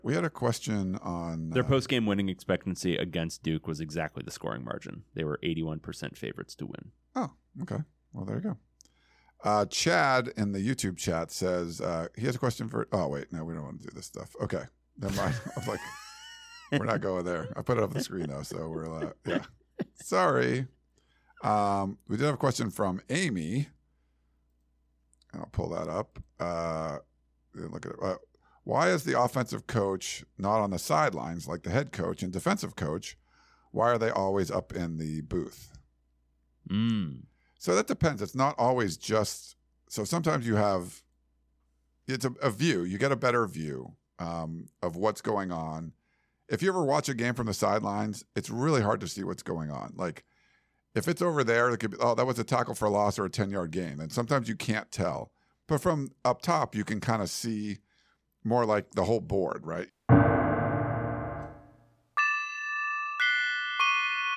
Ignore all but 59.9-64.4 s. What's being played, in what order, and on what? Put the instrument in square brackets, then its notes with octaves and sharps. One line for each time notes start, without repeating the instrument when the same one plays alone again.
[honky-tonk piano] G#1 D2 A#2
[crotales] D6 A6 E7
F#6 B6 C7 G7
C#6 D6 D#7 G7